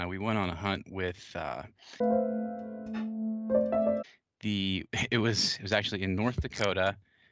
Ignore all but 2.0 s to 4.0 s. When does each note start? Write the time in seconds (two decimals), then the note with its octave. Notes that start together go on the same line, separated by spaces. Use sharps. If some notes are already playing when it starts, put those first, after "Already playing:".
Already playing: A3 B4 E5 F5
2.10 C5
3.50 C5
3.55 D5
3.72 E5
3.87 D5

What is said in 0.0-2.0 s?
We went on a hunt with uh,